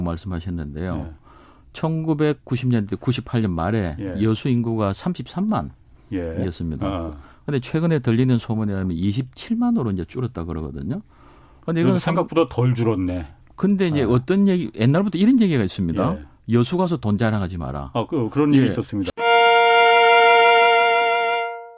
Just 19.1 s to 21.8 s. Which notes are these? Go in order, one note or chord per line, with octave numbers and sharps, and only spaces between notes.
A#4 F5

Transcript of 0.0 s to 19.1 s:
말씀하셨는데요. 네. 1990년대 98년 말에 예. 여수 인구가 33만 예. 이었습니다. 아. 근데 최근에 들리는 소문에 의하면 27만으로 이제 줄었다 그러거든요. 근데 이건 생각보다 덜 줄었네. 근데 이제 아. 어떤 얘기 옛날부터 이런 얘기가 있습니다. 예. 여수 가서 돈 자랑하지 마라. 아, 그, 그런 얘기 예. 있었습니다.